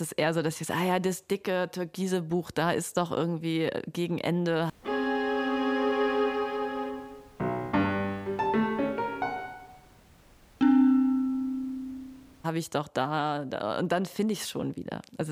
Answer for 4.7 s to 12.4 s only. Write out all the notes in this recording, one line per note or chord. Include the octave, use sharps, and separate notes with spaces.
C4 C#4 G#4
B1
G2
G3
A5
A3
C#4
A#4
F#5
C4 D4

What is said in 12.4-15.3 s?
habe ich doch da, da. und dann finde ich es schon wieder. Also